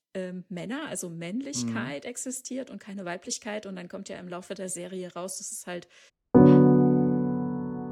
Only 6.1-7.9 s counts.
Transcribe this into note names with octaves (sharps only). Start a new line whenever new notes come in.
D3 F#3 B3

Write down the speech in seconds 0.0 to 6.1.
ähm, Männer, also Männlichkeit mhm. existiert und keine Weiblichkeit. Und dann kommt ja im Laufe der Serie raus, dass es halt